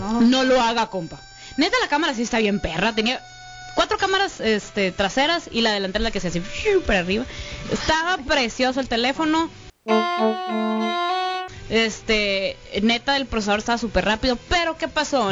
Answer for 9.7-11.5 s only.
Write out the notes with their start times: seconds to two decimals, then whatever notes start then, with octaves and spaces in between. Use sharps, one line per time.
9.88 A3 F4
10.19 A3 F#4
10.49 A3 F4
10.79 F4
11.09 F#4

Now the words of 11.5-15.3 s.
Este, neta, el procesador estaba súper rápido. Pero ¿qué pasó?